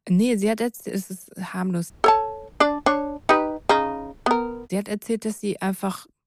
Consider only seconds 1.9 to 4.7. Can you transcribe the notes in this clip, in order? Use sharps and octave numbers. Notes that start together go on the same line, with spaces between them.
A4 C#5 A5
D4 D5
D4 C#5
D#4 G4 B4
C#3 D#4
B3 A#4